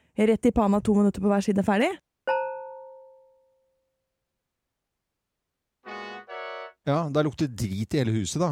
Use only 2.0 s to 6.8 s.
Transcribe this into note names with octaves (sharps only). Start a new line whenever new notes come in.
C5 A5 A#5
A#2 G#3 B3 F#4
F#4 A#4 C#5 D5 E5 F#5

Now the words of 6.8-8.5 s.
Ja, Da lukter drit i hele huset, da.